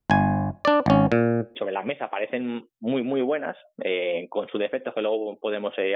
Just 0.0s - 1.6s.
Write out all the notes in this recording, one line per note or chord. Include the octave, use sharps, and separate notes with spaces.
G1 G#5
D4 D5
G#1 C#4
A#2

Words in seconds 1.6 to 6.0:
sobre la mesa parecen muy, muy buenas, eh, con sus defectos que luego podemos eh,